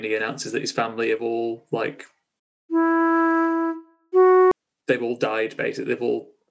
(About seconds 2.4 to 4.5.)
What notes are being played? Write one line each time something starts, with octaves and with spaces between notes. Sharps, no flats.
E4
F#4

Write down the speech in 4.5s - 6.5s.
they've all died. Basically, they've all